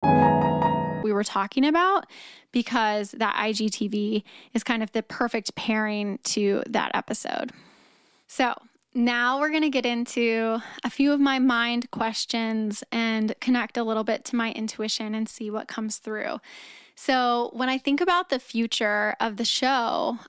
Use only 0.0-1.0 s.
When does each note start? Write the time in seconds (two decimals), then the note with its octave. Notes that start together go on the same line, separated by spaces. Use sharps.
0.03 F#2 D#3 G#3 B3 G#5
0.18 G#5
0.22 A#5
0.41 A#5
0.62 A#5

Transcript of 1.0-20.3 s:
we were talking about, because that IGTV is kind of the perfect pairing to that episode. So, now we're going to get into a few of my mind questions and connect a little bit to my intuition and see what comes through. So, when I think about the future of the show,